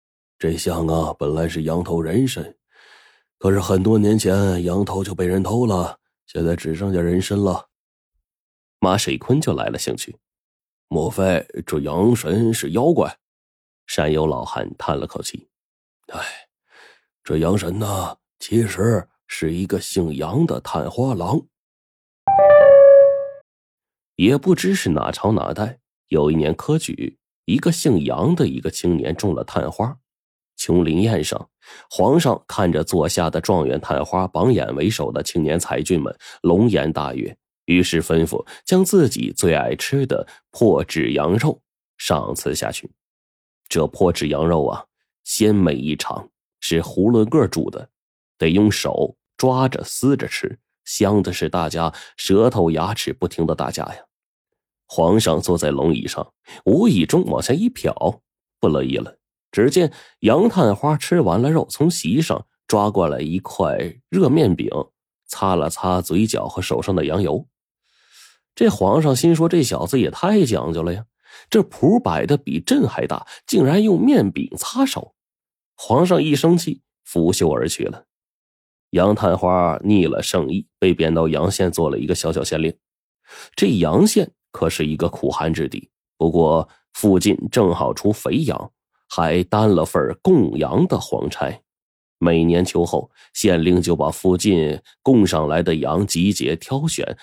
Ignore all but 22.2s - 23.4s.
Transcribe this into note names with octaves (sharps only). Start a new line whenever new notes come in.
G5
D5
D5
C#5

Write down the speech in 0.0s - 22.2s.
：“这像啊，本来是羊头人身，可是很多年前羊头就被人偷了，现在只剩下人身了。”马水坤就来了兴趣：“莫非这羊神是妖怪？”山有老汉叹了口气：“哎，这羊神呢，其实……”是一个姓杨的探花郎。